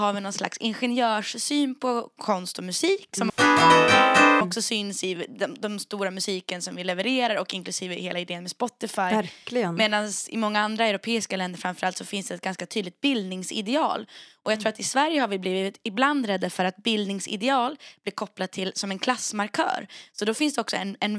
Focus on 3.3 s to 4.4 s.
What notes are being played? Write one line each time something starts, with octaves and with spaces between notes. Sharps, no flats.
B3 D4 F#4 G#4 B4
E3 B3 E4
E4 A4 B4 D#5
G#3 C4 C#4 A4 G5
D4 B4 C5 D#5 E5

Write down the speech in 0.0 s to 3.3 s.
har vi någon slags ingenjörssyn på konst och musik som